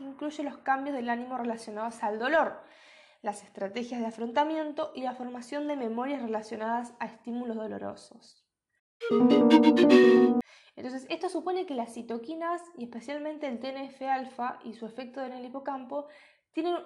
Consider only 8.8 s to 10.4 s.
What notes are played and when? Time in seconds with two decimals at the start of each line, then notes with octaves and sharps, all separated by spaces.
9.02 A#4
9.11 A#3 G#4
9.20 B3
9.30 D4 G#4
9.41 A#3
9.51 D#4
9.63 D#4
9.77 F4
9.83 D4
9.90 B3 F#4
10.03 A#3
10.16 B3